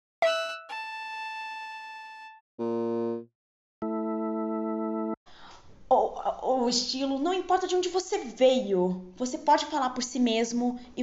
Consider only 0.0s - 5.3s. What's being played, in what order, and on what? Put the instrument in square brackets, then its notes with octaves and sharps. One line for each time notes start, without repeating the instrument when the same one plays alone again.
[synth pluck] E5 [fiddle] E6 F#6
[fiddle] A5
[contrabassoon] A#2
[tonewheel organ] A3 E4